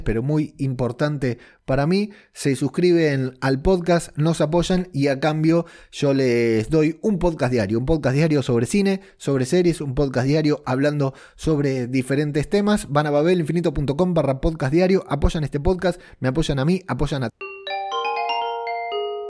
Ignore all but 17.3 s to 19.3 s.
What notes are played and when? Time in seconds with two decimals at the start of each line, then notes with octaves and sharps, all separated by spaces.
17.41 G4
17.67 D5 G5
17.92 A#4 C6
18.05 G#5
18.16 F5 G#5
18.29 A#5
18.42 A#4
18.67 F5
18.92 G#4